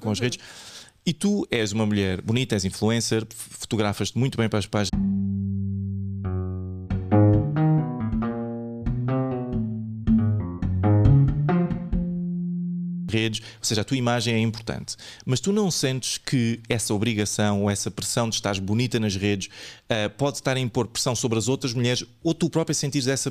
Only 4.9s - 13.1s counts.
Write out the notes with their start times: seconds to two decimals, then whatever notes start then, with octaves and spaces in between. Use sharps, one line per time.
4.93 G2
6.24 F#2
6.90 F#2
7.11 G#2
7.33 D3
7.56 D#3
7.78 B2
8.00 A2
8.12 A2
8.22 A#2
8.86 B2
9.08 C3
9.31 B2
9.53 A2
10.07 A2
10.18 G#2
10.39 F2
10.62 F#2
10.83 G#2
11.05 C#3
11.28 D3
11.49 F3
11.70 F3
11.93 F3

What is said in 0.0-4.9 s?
com as redes. E tu és uma mulher bonita, és influencer, fotografas-te muito bem para as, para as